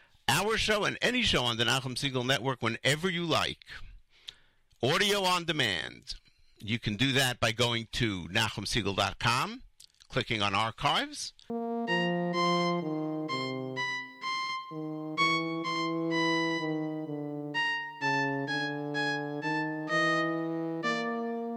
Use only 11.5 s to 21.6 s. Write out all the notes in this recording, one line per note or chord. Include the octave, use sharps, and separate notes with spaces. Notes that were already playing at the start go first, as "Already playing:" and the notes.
Already playing: A#3
F3 A#5
F3 C6
D#3
C3 C6
B5
C6
D#3
E3 C#6
E3 C6
B5
D#3
D3
A#5
C#3 A5
D3 G#5
G#5
D#3 A5
E3 D#5
A#3 D5